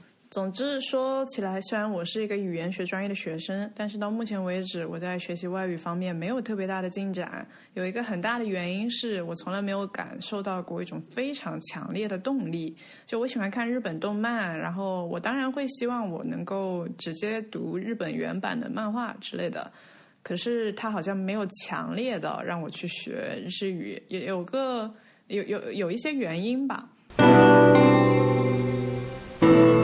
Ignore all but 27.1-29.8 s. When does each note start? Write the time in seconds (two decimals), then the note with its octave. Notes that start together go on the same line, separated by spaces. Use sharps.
27.19 B2 G3 B3 D4 E4
27.75 C4
29.42 B1 A2 E3 E4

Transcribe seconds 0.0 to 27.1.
总之说起来，虽然我是一个语言学专业的学生，但是到目前为止，我在学习外语方面没有特别大的进展。有一个很大的原因是我从来没有感受到过一种非常强烈的动力。就我喜欢看日本动漫，然后我当然会希望我能够直接读日本原版的漫画之类的。可是他好像没有强烈的让我去学日语，也有个有有有一些原因吧。